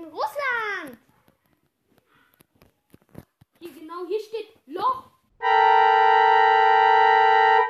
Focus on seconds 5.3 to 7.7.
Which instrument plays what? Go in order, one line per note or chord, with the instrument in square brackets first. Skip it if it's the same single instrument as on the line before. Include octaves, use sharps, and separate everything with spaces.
[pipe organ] A4 A#4 G5 A#5 B5